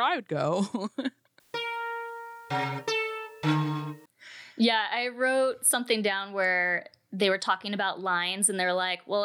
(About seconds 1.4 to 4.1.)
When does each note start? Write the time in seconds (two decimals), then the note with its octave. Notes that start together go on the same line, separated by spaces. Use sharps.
1.54 A#4
2.50 C3
2.88 A4
3.43 D3